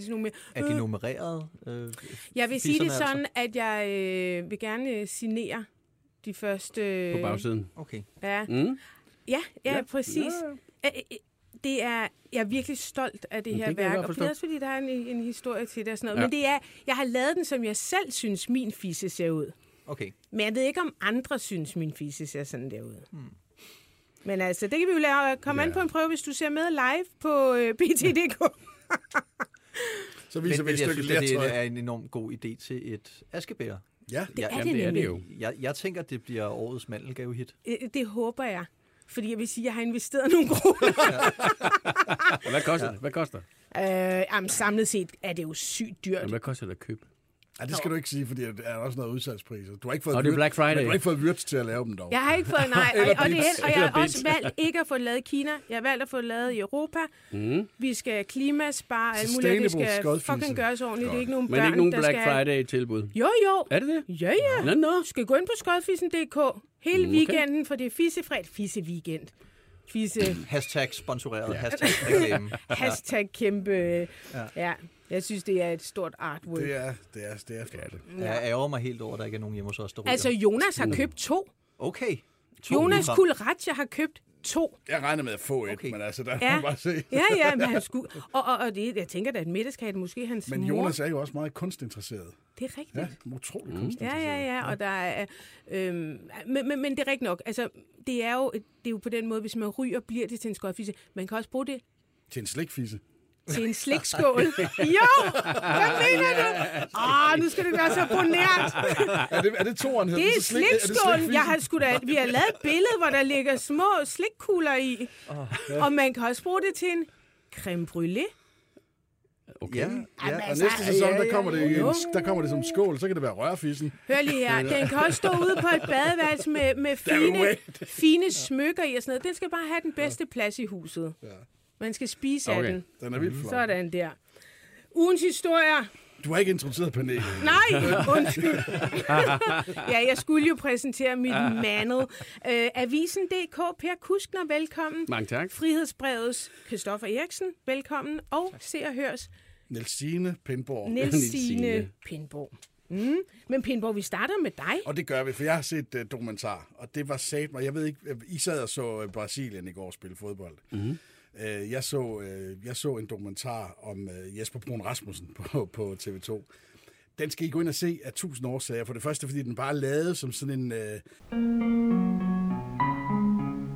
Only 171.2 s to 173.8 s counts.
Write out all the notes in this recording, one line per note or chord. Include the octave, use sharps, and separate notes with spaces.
A#3
A#3
F#3
F#3
B2
C#3 B5
G#3
C#3